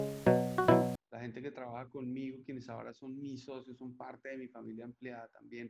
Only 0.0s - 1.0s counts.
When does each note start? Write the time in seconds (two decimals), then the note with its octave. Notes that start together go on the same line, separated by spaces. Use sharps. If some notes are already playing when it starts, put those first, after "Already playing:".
Already playing: C#3 G#3
0.26 B2 F#3
0.58 F#4
0.68 B2 F#3 E4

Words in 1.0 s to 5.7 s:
La gente que trabaja conmigo, quienes ahora son mis socios, son parte de mi familia ampliada también.